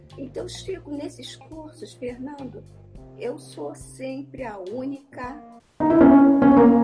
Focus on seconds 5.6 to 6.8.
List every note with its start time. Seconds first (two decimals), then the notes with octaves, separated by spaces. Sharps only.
5.80 D#4
5.90 E4
6.01 C#4
6.42 C#4
6.57 A#3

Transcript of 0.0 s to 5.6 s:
Então eu chego nesses cursos, Fernando, eu sou sempre a única